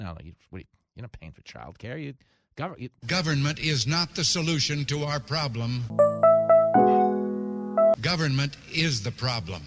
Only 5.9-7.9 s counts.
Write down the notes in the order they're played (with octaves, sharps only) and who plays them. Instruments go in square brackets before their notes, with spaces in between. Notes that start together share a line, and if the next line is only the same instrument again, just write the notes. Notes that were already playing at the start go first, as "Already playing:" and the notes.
Already playing: [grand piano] A2 E3
[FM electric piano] D5
E5
E5
[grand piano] G#3 B3 F#4 [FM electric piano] F#5
[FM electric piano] E5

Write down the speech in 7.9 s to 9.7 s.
Government is the problem.